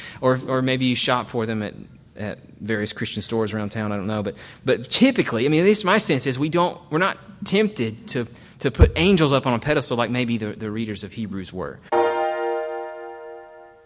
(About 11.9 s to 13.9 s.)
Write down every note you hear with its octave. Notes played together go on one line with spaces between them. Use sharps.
F4 A#4 D#5 G5 A#5